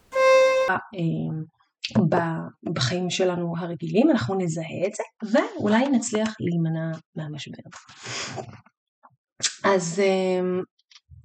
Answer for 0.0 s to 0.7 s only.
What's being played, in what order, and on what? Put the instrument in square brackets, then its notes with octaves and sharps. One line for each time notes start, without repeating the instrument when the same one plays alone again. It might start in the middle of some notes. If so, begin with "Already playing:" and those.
[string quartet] C5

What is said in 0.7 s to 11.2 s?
אה, בחיים שלנו הרגילים, אנחנו נזהה את זה ואולי נצליח להימנע מהמשבר. אז, אמ,